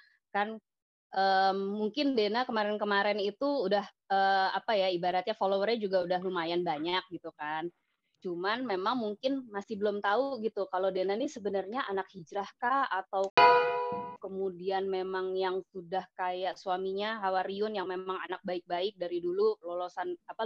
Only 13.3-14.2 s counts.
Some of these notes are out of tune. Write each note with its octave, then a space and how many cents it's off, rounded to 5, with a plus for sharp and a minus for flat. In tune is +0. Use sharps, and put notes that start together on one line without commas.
G#4 +0 B4 -15 F5 +0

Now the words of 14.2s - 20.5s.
kemudian memang yang sudah kayak suaminya Hawaryun yang memang anak baik-baik dari dulu lulusan apa